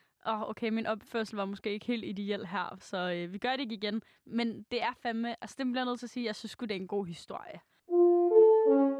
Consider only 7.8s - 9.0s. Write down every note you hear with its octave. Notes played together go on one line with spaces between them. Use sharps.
F4
A4
C#4